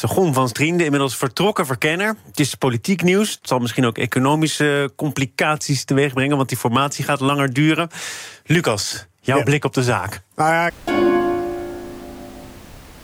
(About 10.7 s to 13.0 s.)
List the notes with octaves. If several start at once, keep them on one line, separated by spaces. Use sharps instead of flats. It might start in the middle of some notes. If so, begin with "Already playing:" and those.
G#1 D4 F4 C#5 F5 F#5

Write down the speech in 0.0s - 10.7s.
Gon van Strien, de inmiddels vertrokken verkenner. Het is politiek nieuws. Het zal misschien ook economische complicaties teweeg brengen... want die formatie gaat langer duren. Lucas, jouw blik op de zaak. Nou ja,